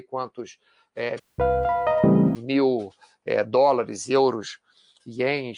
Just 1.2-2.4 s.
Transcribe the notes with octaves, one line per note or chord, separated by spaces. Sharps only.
C2 B4 F5
F5 B5
D#5 A#5
C#3 E3 G3 A3 C4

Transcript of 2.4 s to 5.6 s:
mil é, dólares, euros, ienes,